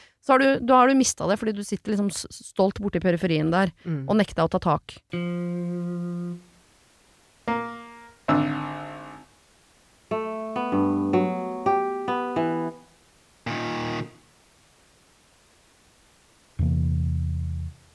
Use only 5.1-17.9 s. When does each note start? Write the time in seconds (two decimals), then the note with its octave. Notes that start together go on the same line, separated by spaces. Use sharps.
5.13 F3
7.48 A#3
8.28 G#1 D3 E6
10.11 A3
10.56 B3
10.72 G2
11.13 F#3
11.66 G4
12.08 B3
12.36 E3
13.47 A#2 D#3
16.59 E2 C3 E3 A#3